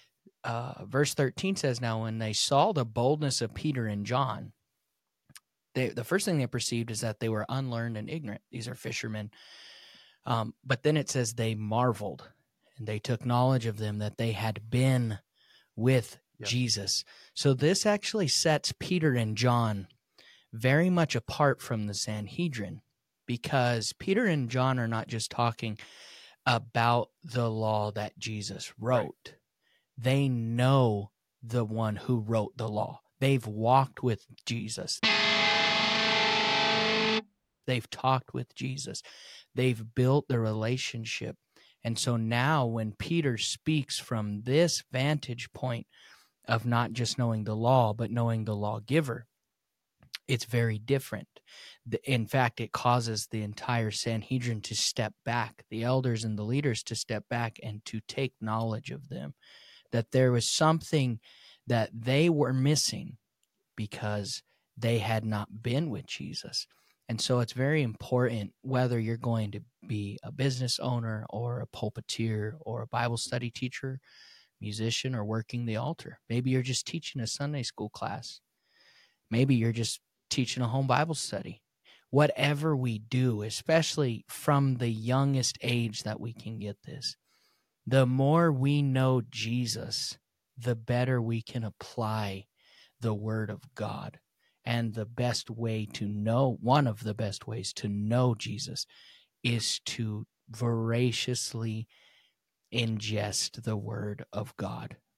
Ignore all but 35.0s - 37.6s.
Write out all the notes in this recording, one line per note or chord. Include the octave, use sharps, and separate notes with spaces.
A3 G#4